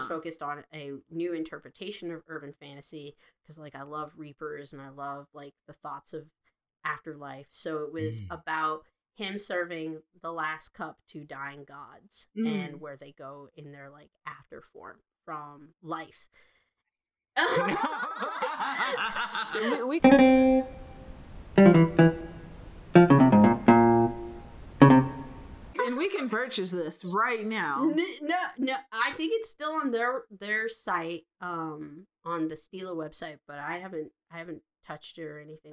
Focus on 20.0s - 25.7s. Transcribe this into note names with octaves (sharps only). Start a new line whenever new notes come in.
C4
C#4
C4
G3
F3
E3
E3
F3
C#3
C3
G#2
A#2
A#2
C#3
C3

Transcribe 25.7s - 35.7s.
can we can purchase this right now. N- no, no. I think it's still on their their site, um, on the Stela website, but I haven't I haven't touched it or anything